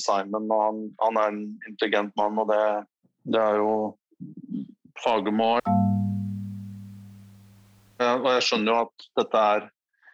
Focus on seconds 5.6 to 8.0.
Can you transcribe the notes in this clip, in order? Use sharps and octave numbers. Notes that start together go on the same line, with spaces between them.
G#2 G3 A#3 F5 A5 E6